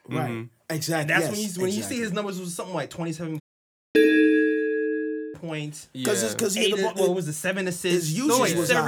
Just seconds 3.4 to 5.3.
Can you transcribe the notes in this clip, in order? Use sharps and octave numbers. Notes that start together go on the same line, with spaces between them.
D#4 A4 G#6